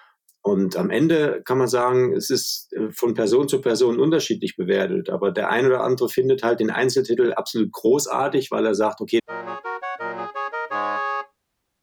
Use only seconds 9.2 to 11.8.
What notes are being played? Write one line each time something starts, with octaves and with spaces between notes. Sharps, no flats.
A#2 F#3 A#4 D#5
G#4 C#5
F#4 A#4
C#5 F#5
A#2 F#3 A#4 D#5
G#4
G#4 C#5
A#4 D#5
G#2 G#3 G#4 C#5